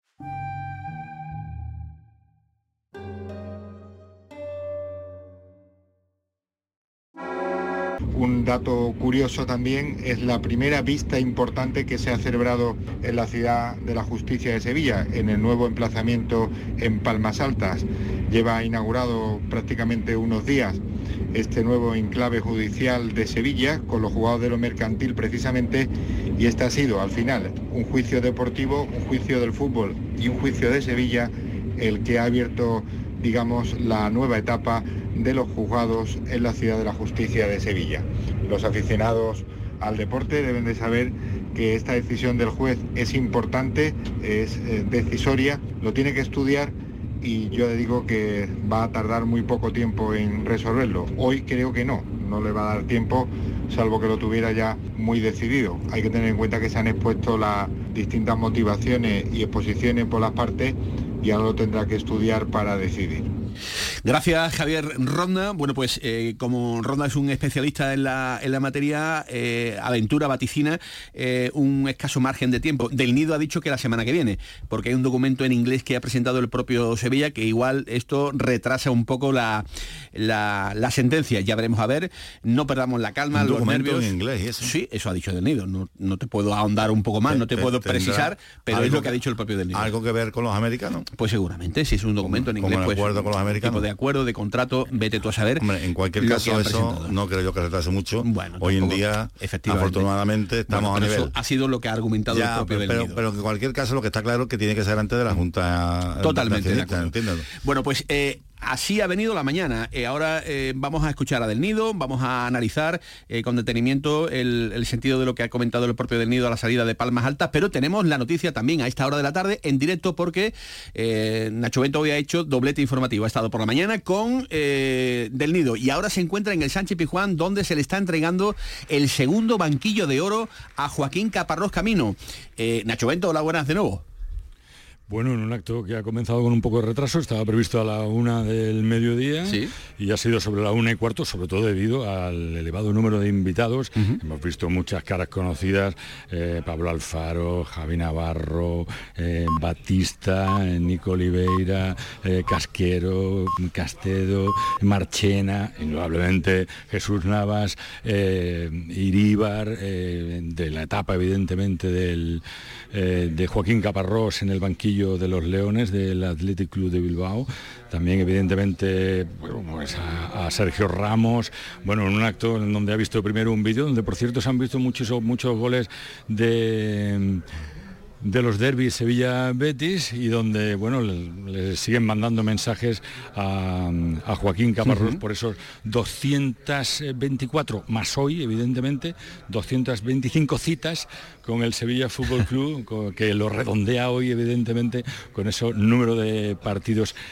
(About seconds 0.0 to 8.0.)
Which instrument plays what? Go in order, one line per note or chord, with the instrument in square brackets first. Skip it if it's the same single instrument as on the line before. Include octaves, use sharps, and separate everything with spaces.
[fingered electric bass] G1 C#3 D4 [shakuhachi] G5
[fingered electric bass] D#3 A#3
D#2 A2
[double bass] F#2 G#3 [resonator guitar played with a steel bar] G4
[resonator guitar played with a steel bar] D#5
[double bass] F#2 [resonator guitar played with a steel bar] D4
[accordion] F2 C#4 E4 [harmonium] F#3 C4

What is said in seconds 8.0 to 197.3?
Un dato curioso también es la primera vista importante que se ha celebrado en la ciudad de la justicia de Sevilla, en el nuevo emplazamiento en Palmas Altas. Lleva inaugurado prácticamente unos días este nuevo enclave judicial de Sevilla con los jugados de lo mercantil precisamente y este ha sido al final un juicio deportivo, un juicio del fútbol y un juicio de Sevilla el que ha abierto digamos la nueva etapa de los juzgados en la ciudad de la justicia de Sevilla. Los aficionados al deporte deben de saber que esta decisión del juez es importante, es eh, decisoria, lo tiene que estudiar y yo le digo que va a tardar muy poco tiempo en resolverlo. Hoy creo que no, no le va a dar tiempo, salvo que lo tuviera ya muy decidido. Hay que tener en cuenta que se han expuesto las distintas motivaciones y exposiciones por las partes y ahora lo tendrá que estudiar para decidir. Gracias, Javier Ronda. Bueno, pues eh, como Ronda es un especialista en la, en la materia, eh, aventura, vaticina, eh, un escaso margen de tiempo. Del Nido ha dicho que la semana que viene, porque hay un documento en inglés que ha presentado el propio Sevilla que igual esto retrasa un poco la, la, sentencia. Ya veremos a ver, no perdamos la calma, un los documento en inglés, eso? Sí, eso ha dicho Del Nido. No, no te puedo ahondar un poco más, no te puedo precisar, pero es lo que, ha dicho el propio Del Nido. ¿Algo que ver con los americanos? Pues seguramente, si es un documento en inglés. Pues, acuerdo con los americanos de acuerdo, de contrato, vete tú a saber. en cualquier caso eso no creo yo que retrase mucho. Bueno, hoy en día, afortunadamente, estamos a nivel. ha sido lo que ha argumentado el propio pero, pero, en cualquier caso lo que está claro es que tiene que ser antes de la Junta. Totalmente. bueno, pues eh, Así ha venido la mañana. Eh, ahora eh, vamos a escuchar a Del Nido, vamos a analizar eh, con detenimiento el, sentido de lo que ha comentado el propio Del Nido a la salida de Palmas Altas, pero tenemos la noticia también a esta hora de la tarde en directo porque Nacho Bento hoy ha hecho doblete informativo. Ha estado por la mañana con Del Nido y ahora se encuentra en el Sánchez Pijuán donde se le está entregando el segundo banquillo de oro a Joaquín Caparrós Camino. Nacho Bento, hola, buenas de nuevo. Bueno, en un acto que ha comenzado con un poco de retraso, estaba previsto a la una del mediodía Sí. y ha sido sobre la una y cuarto, sobre todo debido al elevado número de invitados. Hemos visto muchas caras conocidas, eh, Pablo Alfaro, Javi Navarro, eh, Batista, eh, Nico Oliveira, eh, Casquero, Castedo, Marchena, indudablemente Jesús Navas, Iríbar, de la etapa evidentemente del, de Joaquín Caparrós en el banquillo de los Leones del Athletic Club de Bilbao. También evidentemente pues a Sergio Ramos, bueno, en un acto en donde ha visto primero un vídeo donde por cierto se han visto muchos, muchos goles de de los derbis Sevilla-Betis y donde bueno le, le siguen mandando mensajes a, a Joaquín Caparrós por esos 224 más hoy evidentemente 225 citas con el Sevilla Fútbol Club que lo redondea hoy evidentemente con ese número de partidos